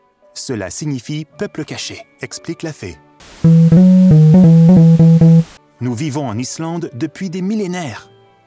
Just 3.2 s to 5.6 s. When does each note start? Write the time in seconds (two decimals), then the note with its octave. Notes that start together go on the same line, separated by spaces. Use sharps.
3.44 E3
3.72 E3
3.77 F#3
4.11 D#3
4.34 F#3
4.44 E3
4.69 F#3
4.77 E3
4.99 E3
5.21 E3